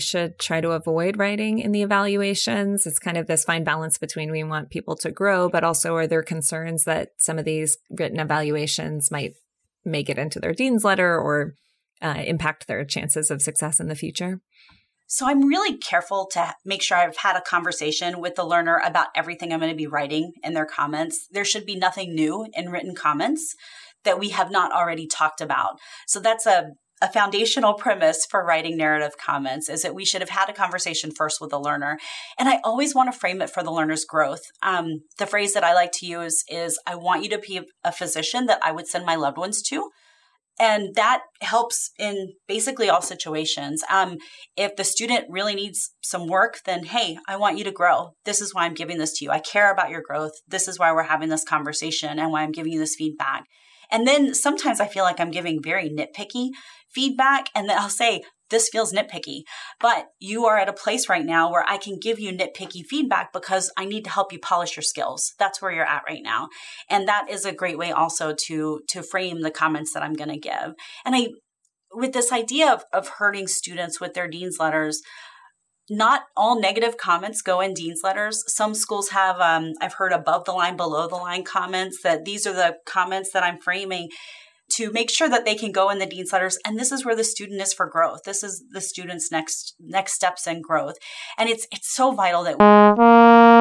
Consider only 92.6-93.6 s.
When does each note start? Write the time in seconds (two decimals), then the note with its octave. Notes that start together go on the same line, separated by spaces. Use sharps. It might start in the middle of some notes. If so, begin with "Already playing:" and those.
Already playing: G#3
92.99 A#3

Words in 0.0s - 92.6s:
should try to avoid writing in the evaluations? It's kind of this fine balance between we want people to grow, but also are there concerns that some of these written evaluations might make it into their dean's letter or uh, impact their chances of success in the future? So I'm really careful to make sure I've had a conversation with the learner about everything I'm going to be writing in their comments. There should be nothing new in written comments that we have not already talked about. So that's a a foundational premise for writing narrative comments is that we should have had a conversation first with the learner. And I always want to frame it for the learner's growth. Um, the phrase that I like to use is I want you to be a physician that I would send my loved ones to. And that helps in basically all situations. Um, if the student really needs some work, then hey, I want you to grow. This is why I'm giving this to you. I care about your growth. This is why we're having this conversation and why I'm giving you this feedback. And then sometimes I feel like I'm giving very nitpicky feedback, and then I'll say, this feels nitpicky, but you are at a place right now where I can give you nitpicky feedback because I need to help you polish your skills. That's where you're at right now. And that is a great way also to, to frame the comments that I'm going to give. And I, with this idea of, of hurting students with their dean's letters, not all negative comments go in dean's letters. Some schools have, um, I've heard above the line, below the line comments that these are the comments that I'm framing to make sure that they can go in the dean's letters and this is where the student is for growth. This is the student's next next steps and growth. And it's it's so vital that